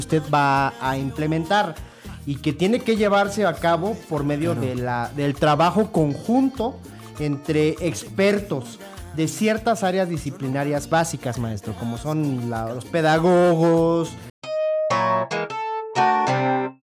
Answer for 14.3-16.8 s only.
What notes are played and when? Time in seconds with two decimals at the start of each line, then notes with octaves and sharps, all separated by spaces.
14.44 D#5
14.90 A#2 F#3 E4 C#5
15.31 E3 G#3 A#3
15.50 A4
15.95 A3 D4 F#4 A#4
16.27 C3 G3 C4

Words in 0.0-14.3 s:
usted va a implementar y que tiene que llevarse a cabo por medio de la, del trabajo conjunto entre expertos de ciertas áreas disciplinarias básicas, maestro, como son la- los pedagogos,